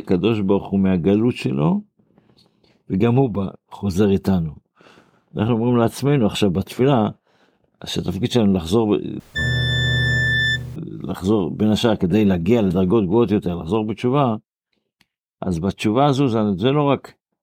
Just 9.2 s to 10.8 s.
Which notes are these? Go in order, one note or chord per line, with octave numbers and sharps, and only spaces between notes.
D#2 B2 A6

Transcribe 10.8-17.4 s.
לחזור בין השאר כדי להגיע לדרגות גבוהות יותר, לחזור בתשובה, אז בתשובה הזו זה, זה לא רק